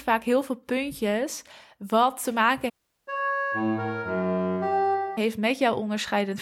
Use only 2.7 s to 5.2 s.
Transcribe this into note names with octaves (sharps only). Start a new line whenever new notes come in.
C#5
A2
A#4
F#2
G4